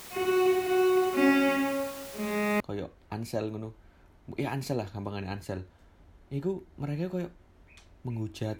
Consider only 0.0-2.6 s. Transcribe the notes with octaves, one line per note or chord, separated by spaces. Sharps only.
F#4
F#4
C#4
G#3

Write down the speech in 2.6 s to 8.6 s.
kayak Ansel ngono. Ya Ansel lah gampangannya Ansel. Itu mereka kayak menghujat